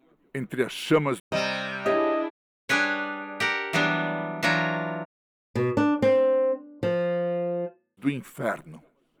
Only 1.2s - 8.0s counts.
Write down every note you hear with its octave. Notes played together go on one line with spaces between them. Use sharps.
C3 G3 D#5
D4 E4 G4 G#4 C#5 D#5 E5
G3 D4 G#4 B4 C#5
G4 A#4 F#5
E3 F#3 G3 B3 D4
E3 F#3 D4 F4 C#5 A#5
B2
D4
C4
F3